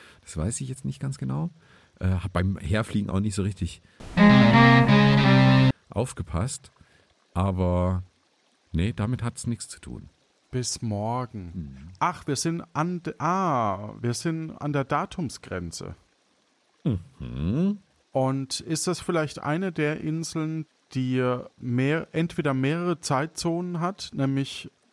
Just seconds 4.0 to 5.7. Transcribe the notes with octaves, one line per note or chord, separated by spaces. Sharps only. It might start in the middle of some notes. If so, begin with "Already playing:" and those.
F3 G#3
C3
A#2
C3 A#3
C#3 G#3
C#3
C3 G3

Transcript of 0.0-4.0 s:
Das weiß ich jetzt nicht ganz genau. Äh, hab beim Herfliegen auch nicht so richtig